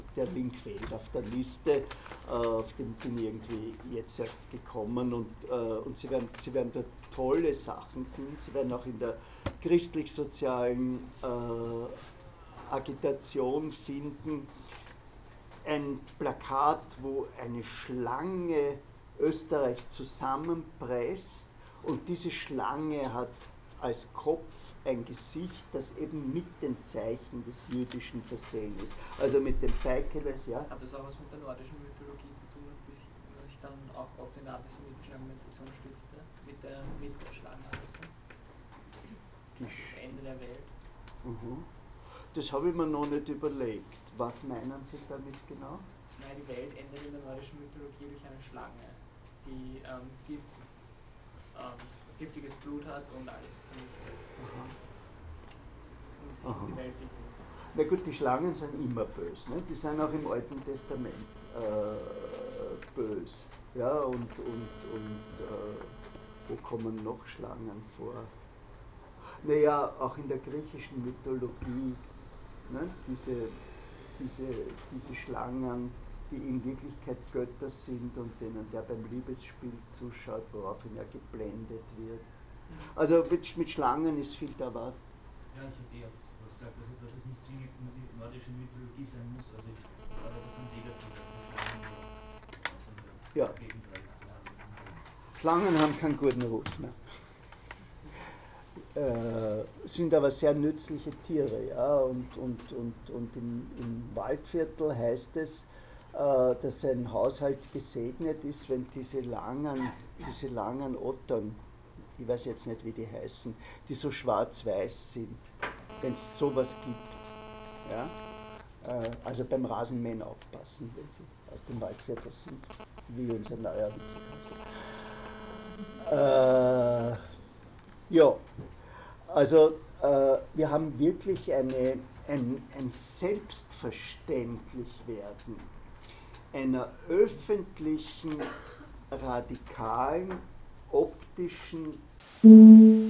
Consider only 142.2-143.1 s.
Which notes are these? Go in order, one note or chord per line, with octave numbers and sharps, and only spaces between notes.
A3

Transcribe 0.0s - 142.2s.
der Link fehlt auf der Liste, äh, auf dem bin irgendwie jetzt erst gekommen und, äh, und Sie, werden, Sie werden da tolle Sachen finden. Sie werden auch in der christlich-sozialen äh, Agitation finden, ein Plakat, wo eine Schlange Österreich zusammenpresst und diese Schlange hat als Kopf ein Gesicht, das eben mit den Zeichen des Jüdischen versehen ist. Also mit dem Peikeles, ja. Hat das auch was mit der nordischen Mythologie zu tun, die sich, was sich dann auch auf die antisemitische Argumentation stützte, mit der, mit der Schlange also? Das Ende der Welt. Mhm. Das habe ich mir noch nicht überlegt. Was meinen Sie damit genau? Nein, die Welt endet in der nordischen Mythologie durch eine Schlange, die ähm, Gift, ähm, giftiges Blut hat und alles vernichtet. Und die Welt. Na gut, die Schlangen sind immer böse. Ne? Die sind auch im Alten Testament äh, böse. Ja, und, und, und äh, wo kommen noch Schlangen vor? Naja, auch in der griechischen Mythologie, ne? diese, diese, diese Schlangen, die in Wirklichkeit Götter sind und denen der beim Liebesspiel zuschaut, woraufhin er geblendet wird. Also mit, mit Schlangen ist viel da erwartet. Ja, ich hätte ja was gesagt, also, dass es nicht zwingend nur die nordische Mythologie sein muss. Also ich glaube, das sind negative Schlangen. Ja. Schlangen haben keinen guten Ruf. Ne? Äh, sind aber sehr nützliche Tiere. Ja? Und, und, und, und im, im Waldviertel heißt es, äh, dass ein Haushalt gesegnet ist, wenn diese langen, diese langen Ottern, ich weiß jetzt nicht, wie die heißen, die so schwarz-weiß sind, wenn es sowas gibt. Ja? Äh, also beim Rasenmähen aufpassen, wenn sie aus dem Waldviertel sind, wie unser neuer Vizekanzler. Äh, ja, also äh, wir haben wirklich eine, ein, ein Selbstverständlichwerden einer öffentlichen, radikalen, optischen,